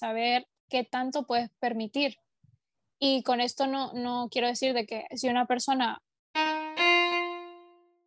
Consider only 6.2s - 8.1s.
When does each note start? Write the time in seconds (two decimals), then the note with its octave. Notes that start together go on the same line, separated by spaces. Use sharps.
6.35 D#4
6.77 F4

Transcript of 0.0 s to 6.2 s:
saber qué tanto puedes permitir. Y con esto no, no quiero decir de que si una persona